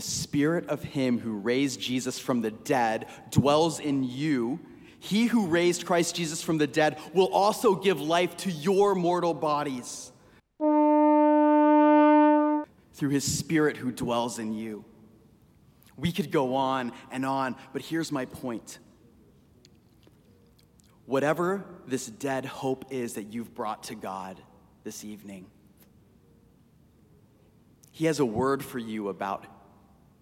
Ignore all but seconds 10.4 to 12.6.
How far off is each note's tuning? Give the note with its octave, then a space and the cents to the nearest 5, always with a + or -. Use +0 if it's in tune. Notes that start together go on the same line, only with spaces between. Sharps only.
D4 +35